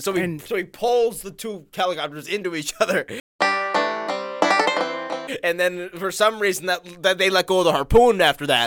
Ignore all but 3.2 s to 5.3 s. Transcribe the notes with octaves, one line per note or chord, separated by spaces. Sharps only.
G3 D4 G4
E3 A3 D4
G3 C4
G3 D4 E4
G4
A4
C5
E3 C4
E3 C4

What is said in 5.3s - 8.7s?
and then for some reason that that they let go of the harpoon after that